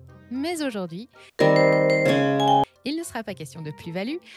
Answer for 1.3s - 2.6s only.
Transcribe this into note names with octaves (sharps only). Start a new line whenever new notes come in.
D#3 G3 C4 A#4
C5
C5
C5
C#3 G#3 C#4
G#5
G5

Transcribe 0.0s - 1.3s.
Mais aujourd'hui,